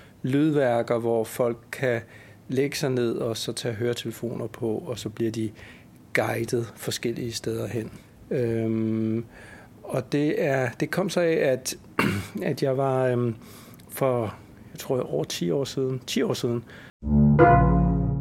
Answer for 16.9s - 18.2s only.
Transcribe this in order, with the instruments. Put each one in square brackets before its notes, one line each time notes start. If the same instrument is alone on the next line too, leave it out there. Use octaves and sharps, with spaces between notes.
[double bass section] D2
[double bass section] A#1 C#3 [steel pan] F4 B4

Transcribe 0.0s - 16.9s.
lydværker, hvor folk kan lægge sig ned og så tage høretelefoner på, og så bliver de guidet forskellige steder hen. Øhm, og det er det kom så af, at, at jeg var øhm, for, jeg tror over 10 år siden, 10 år siden,